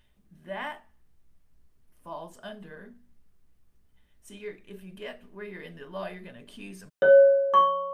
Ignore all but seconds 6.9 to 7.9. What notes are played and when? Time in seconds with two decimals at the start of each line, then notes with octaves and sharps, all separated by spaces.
7.02 C#5
7.54 C#6